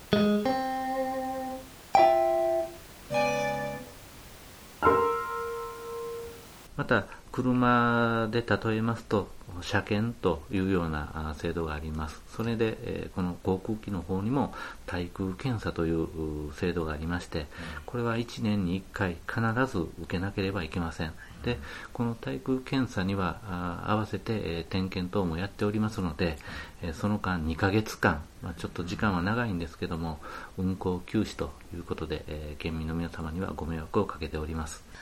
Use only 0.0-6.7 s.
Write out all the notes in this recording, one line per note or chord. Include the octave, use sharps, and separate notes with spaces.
G#3
C4
F4 E5 G5
C#2 B3 D5 G#5
A#4 C6 E6 F6